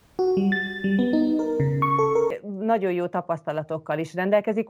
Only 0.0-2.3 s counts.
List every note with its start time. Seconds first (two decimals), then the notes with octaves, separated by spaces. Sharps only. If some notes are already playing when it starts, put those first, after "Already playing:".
0.19 F#4
0.37 G3
0.52 A6
0.84 G3
0.99 B3
1.13 D#4
1.39 A#4
1.60 C#3
1.82 C#6
1.99 A4
2.15 A#4